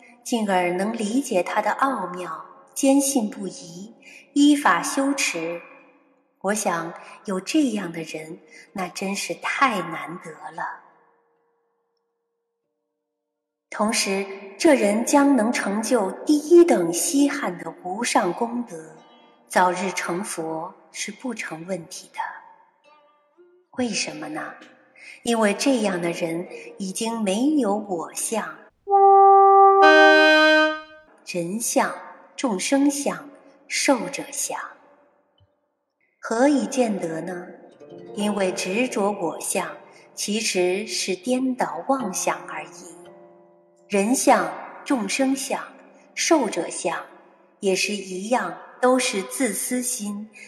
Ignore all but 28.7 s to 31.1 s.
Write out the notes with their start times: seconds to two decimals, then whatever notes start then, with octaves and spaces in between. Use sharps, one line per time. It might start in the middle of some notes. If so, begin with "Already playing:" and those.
28.89 G4
29.82 D#4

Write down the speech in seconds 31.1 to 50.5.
人相、众生相、寿者相，何以见得呢？因为执着我相，其实是颠倒妄想而已。人相、众生相、寿者相，也是一样，都是自私心、